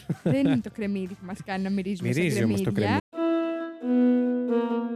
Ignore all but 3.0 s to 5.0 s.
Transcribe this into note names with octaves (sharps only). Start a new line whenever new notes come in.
E4
B3
A#3